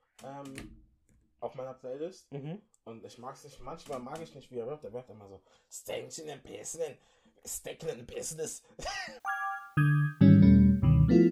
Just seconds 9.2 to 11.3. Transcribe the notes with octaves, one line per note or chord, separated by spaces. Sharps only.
G5 D6 F6 G#6
D3 D#6 G6 G#6
G#2 D#3 E3 G3 G#3 C#4
E2 B2 G3 A3 C#4
C#2 G2 B2 D3 D#3
F3 A3 B3 E4 F4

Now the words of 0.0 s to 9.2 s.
ähm, auf meiner Playlist. Mhm. Und ich mag es nicht, manchmal mag ich nicht, wie er rappt. Er rappt immer so, Stankin' in Business, Stacking in Business.